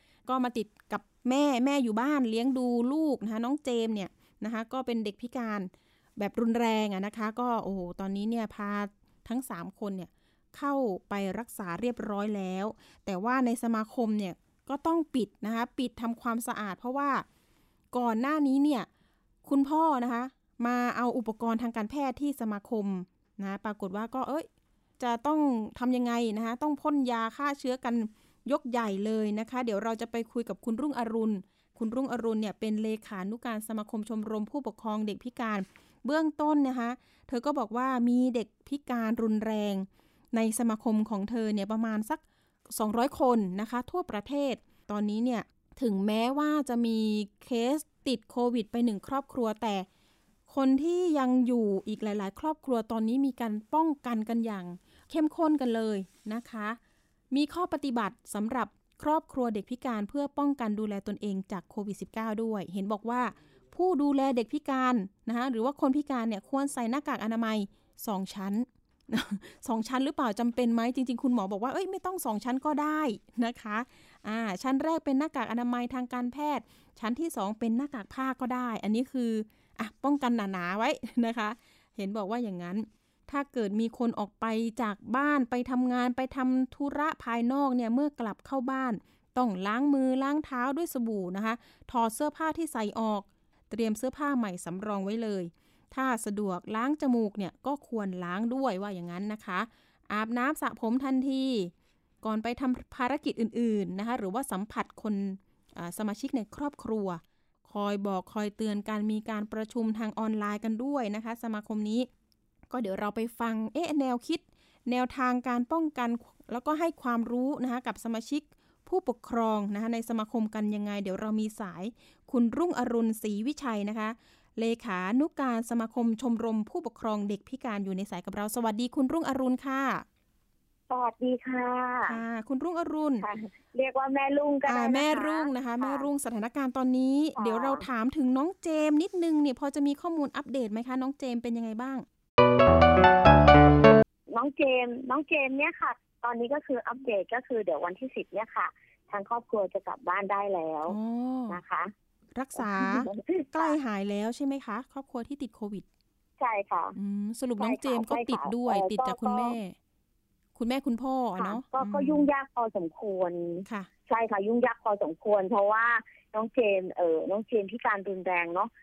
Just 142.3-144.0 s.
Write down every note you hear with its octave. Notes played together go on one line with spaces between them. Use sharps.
B2 B4 D5
C#5 E5
E2
D5 F#5
F#3
F#5 A5
D2 E5 G#5
D5 F#5
D3
A3 C#5